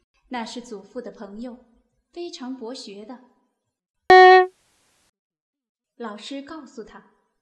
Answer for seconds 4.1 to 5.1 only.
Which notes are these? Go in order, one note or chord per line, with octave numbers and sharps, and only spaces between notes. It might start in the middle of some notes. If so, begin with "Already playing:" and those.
Already playing: F#4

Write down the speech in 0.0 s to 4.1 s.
那是祖父的朋友，非常博学的。